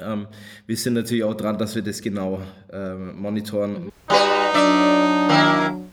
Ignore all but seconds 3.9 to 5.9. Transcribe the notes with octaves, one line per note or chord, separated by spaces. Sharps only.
G3 D#4 F#4 B4 D5
F#3 D4 D5 E5
D#3 A#3 E4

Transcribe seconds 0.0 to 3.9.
Ähm, wir sind natürlich auch dran, dass wir das genau äh, monitoren mhm.